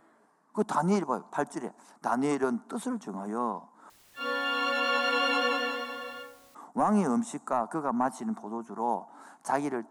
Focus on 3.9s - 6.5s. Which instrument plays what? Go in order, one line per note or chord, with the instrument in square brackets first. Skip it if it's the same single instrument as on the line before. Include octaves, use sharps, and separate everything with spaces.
[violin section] B3 C#4 C#6 F6 A6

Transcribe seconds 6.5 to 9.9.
왕의 음식과 그가 마시는 포도주로 자기를